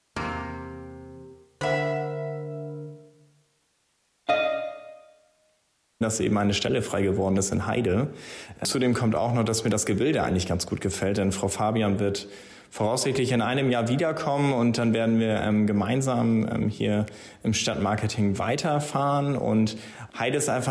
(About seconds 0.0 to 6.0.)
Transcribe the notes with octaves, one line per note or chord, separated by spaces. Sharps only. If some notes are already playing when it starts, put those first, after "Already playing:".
E2 C3 A#3
D3 A#4 C5 E5 F#5 B5
D5 D#5 F5